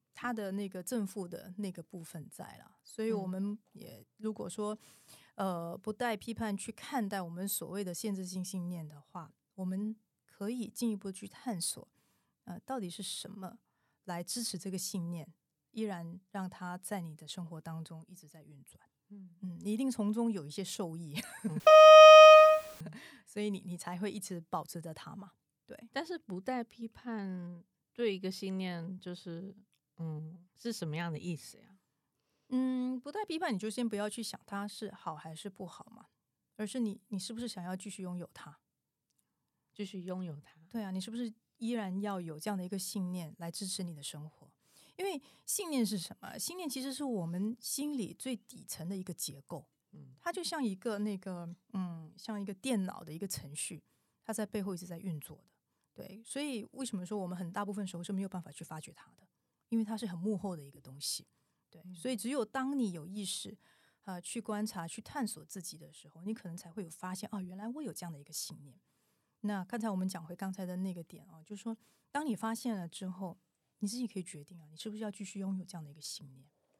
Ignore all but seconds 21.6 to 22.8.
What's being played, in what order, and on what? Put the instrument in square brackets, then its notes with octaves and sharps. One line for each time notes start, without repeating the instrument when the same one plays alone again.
[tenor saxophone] D#5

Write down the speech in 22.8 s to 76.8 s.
所以你你才会一直保持着它嘛。对，但是不带批判对一个信念，就是嗯，是什么样的意思呀？嗯，不带批判，你就先不要去想它是好还是不好嘛，而是你你是不是想要继续拥有它，继续拥有它？对啊，你是不是依然要有这样的一个信念来支持你的生活？因为信念是什么？信念其实是我们心里最底层的一个结构，嗯，它就像一个那个，嗯，像一个电脑的一个程序，它在背后一直在运作的。对，所以为什么说我们很大部分时候是没有办法去发掘它的？因为它是很幕后的一个东西。对，所以只有当你有意识啊去观察、去探索自己的时候，你可能才会有发现，哦，原来我有这样的一个信念。那刚才我们讲回刚才的那个点啊，就是说，当你发现了之后。你自己可以决定啊，你是不是要继续拥有这样的一个信念